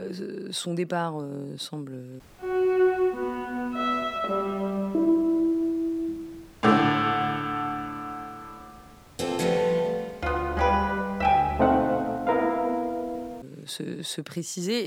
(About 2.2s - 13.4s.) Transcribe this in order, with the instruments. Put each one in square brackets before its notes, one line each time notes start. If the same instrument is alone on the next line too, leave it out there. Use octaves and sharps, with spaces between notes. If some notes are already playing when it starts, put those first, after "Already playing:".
[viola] F#4
B3
E5
G3
[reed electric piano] E4
[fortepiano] A2 D3
[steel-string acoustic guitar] A#3 C4 F4 A4
A2 F3 G3 A3 B3 F4
[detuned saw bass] D2 [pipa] B3 F4
[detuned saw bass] G3 [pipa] G#3 G4 B4
[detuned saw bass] D2 [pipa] E5 G5 G#5
[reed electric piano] B2 A3 C4 D#4 F5 F#5
B3 E4 A#4 B4 F5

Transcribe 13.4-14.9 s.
se, se préciser.